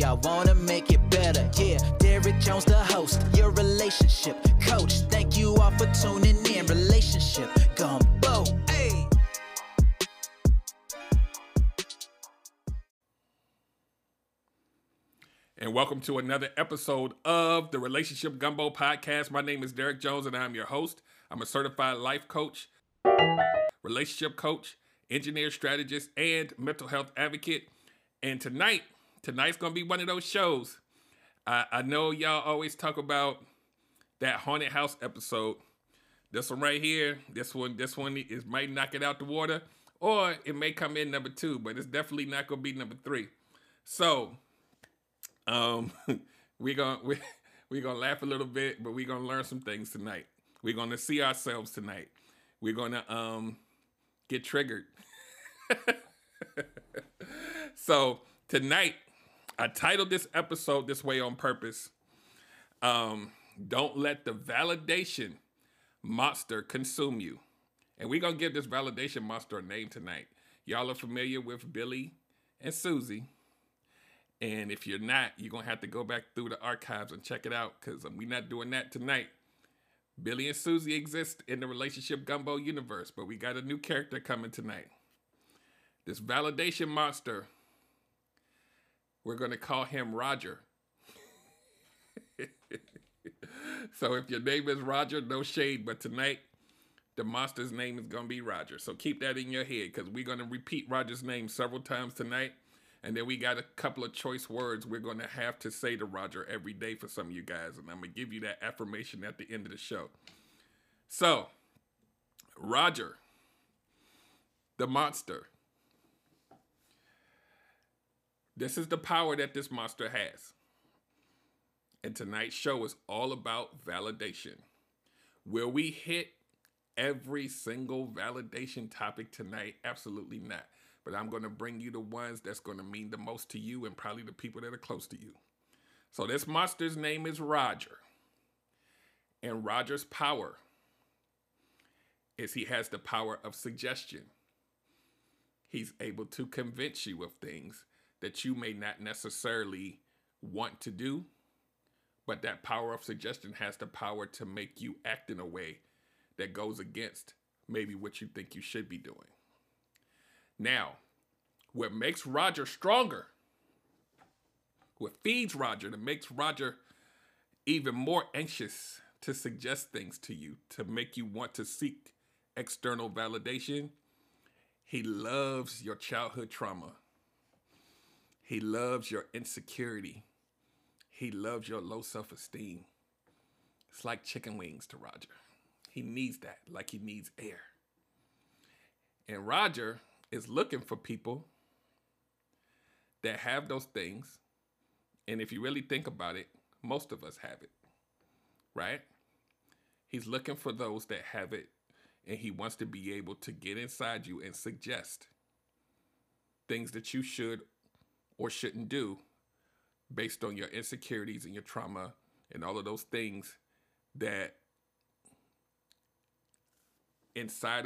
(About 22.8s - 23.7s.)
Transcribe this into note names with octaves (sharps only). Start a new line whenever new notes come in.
F#4 G4 A#4 D5 E5 F5
E3 G#5 B6 F7
E5 F#5 A6
D#5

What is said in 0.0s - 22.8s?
all wanna make it better, yeah. Derek Jones, the host, your relationship coach. Thank you all for tuning in. Relationship gumbo, And welcome to another episode of the Relationship Gumbo Podcast. My name is Derek Jones, and I'm your host. I'm a certified life coach,